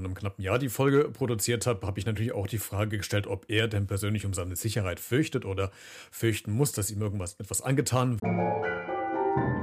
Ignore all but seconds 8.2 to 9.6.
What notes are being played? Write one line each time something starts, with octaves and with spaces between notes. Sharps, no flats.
A2 F3 G#4 F5 C#7 D7
A4 C5 D5 F#5 G#5
F6 F#6 B6 D7
E4 F#4 C5 G5 D6
E4 G4 G5 A5 A#5
F1 B1 G2 G#3 C6 A6